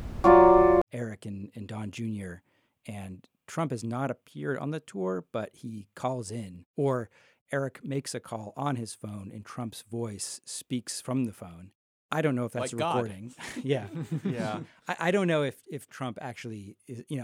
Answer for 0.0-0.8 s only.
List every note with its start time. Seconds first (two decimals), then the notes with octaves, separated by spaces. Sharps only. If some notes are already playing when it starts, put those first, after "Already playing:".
0.24 F#3 F4 D5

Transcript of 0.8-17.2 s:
Eric and, and Don Jr. And Trump has not appeared on the tour, but he calls in, or Eric makes a call on his phone and Trump's voice speaks from the phone. I don't know if that's like a recording. yeah, yeah. I, I, don't know if if Trump actually is. You know,